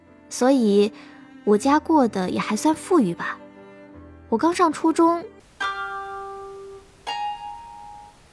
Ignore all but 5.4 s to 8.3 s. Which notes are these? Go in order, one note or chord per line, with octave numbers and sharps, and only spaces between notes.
G4 D6 F6
G#5 A#5